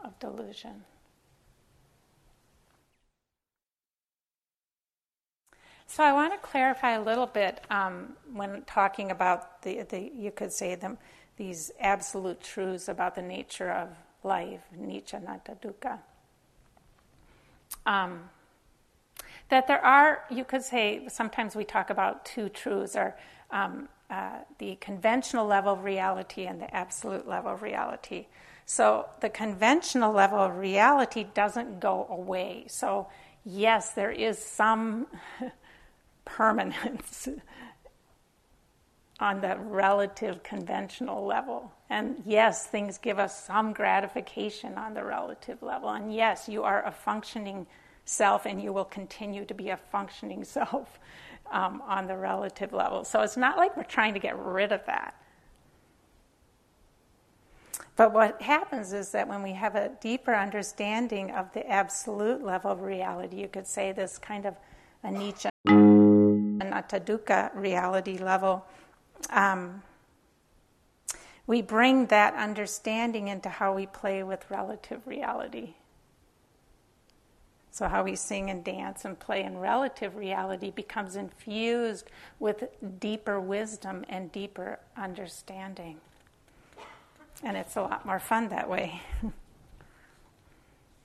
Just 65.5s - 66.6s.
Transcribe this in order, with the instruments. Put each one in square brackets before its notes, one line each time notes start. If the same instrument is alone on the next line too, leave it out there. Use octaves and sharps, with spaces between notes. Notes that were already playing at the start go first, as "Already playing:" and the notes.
[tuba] G#2 [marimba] G#3 D#4